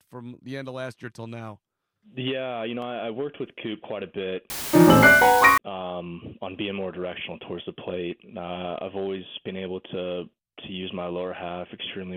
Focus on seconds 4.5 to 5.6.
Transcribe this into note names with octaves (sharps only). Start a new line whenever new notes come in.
E3 F3 D4 D#4
D#1 A1 C4 E6 F#7
D5 E5 F#6 C7
B4 F#5 G#5 A#5
C6 C#6 D#6 A#6 D7